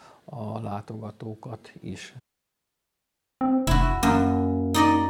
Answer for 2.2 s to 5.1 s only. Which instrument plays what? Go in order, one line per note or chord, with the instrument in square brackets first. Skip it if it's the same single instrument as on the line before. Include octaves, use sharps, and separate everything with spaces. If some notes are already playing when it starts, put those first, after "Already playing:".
[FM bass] C4
[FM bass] F1 [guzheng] E4 F#4
[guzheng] F#2 [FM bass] A#3
[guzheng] D#4 D5 D#5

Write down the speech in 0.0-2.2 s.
a látogatókat is.